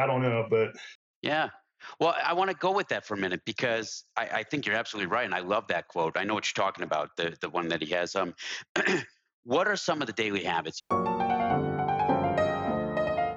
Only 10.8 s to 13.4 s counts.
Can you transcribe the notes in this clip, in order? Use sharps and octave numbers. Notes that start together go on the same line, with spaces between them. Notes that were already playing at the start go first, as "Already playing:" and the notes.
A#1 A#2 F#3 A#3 C#6
A5
G5
F#5
F5
G1 F2 D3 G3 F#5
F#5
G5
G#5
G1 F#2 C#3 F3 G#3 G5
F5
D#5
D2 D3 F3
D#5
D#5
F5